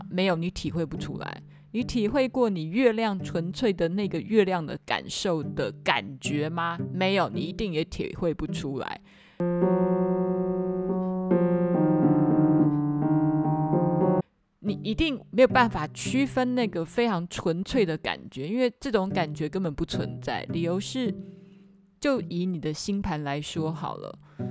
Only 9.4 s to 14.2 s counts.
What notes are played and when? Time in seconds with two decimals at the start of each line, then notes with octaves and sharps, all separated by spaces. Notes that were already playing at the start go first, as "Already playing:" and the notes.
Already playing: F3
9.61 F#3
10.89 F#3
11.31 F3
11.74 D#3
12.03 D3
12.31 D#3
12.59 D3
13.02 D#3
13.44 D#3
13.73 F3
14.01 F#3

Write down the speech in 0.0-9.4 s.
没有，你体会不出来。你体会过你月亮纯粹的那个月亮的感受的感觉吗？没有，你一定也体会不出来。